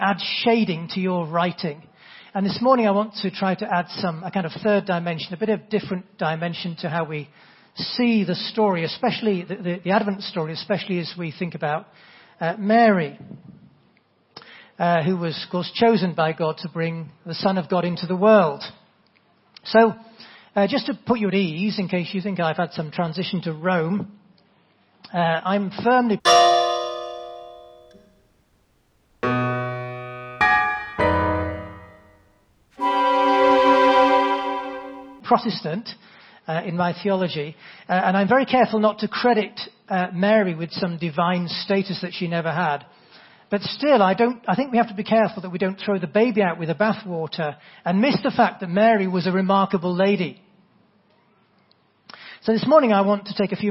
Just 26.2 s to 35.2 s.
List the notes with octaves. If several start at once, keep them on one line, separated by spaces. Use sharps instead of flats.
F4 B4 D5 D#5 F5
B2
F#5 G#5 D6 G#6 A#6 D7
F1 G#2 D#4 B4 D5 B6
C#4 G4 C5 B5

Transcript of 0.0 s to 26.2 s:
add shading to your writing." And this morning, I want to try to add some a kind of third dimension, a bit of different dimension to how we see the story, especially the, the, the Advent story, especially as we think about uh, Mary, uh, who was, of course, chosen by God to bring the Son of God into the world. So, uh, just to put you at ease, in case you think I've had some transition to Rome, uh, I'm firmly